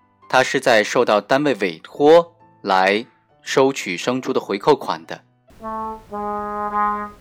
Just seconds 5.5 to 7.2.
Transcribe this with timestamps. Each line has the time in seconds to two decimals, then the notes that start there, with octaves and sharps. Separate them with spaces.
5.60 A3
6.10 G#3
6.69 G#3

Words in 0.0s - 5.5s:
他是在受到单位委托来收取生猪的回扣款的，